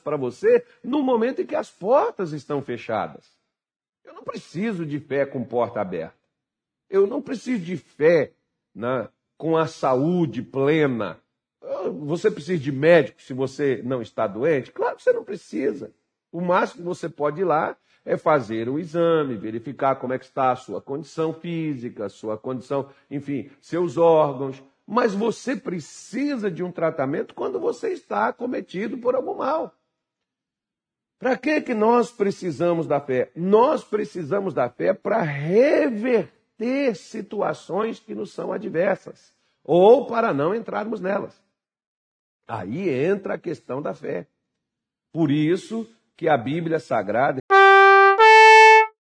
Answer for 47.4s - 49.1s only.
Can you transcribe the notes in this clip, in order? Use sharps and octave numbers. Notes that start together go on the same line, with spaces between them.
G4
A4